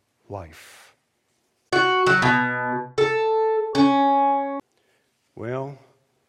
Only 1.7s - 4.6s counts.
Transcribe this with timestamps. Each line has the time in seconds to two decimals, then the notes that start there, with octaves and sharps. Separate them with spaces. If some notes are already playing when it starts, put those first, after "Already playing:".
1.73 F#4
2.06 F#3
2.22 B2
2.98 A4
3.75 C#4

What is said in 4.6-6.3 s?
Well,